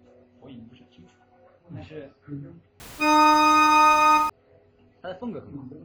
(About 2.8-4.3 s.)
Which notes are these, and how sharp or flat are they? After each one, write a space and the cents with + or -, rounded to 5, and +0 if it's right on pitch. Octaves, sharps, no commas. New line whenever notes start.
D#4 -45 D#6 +0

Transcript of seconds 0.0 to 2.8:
投影不是很清楚，但是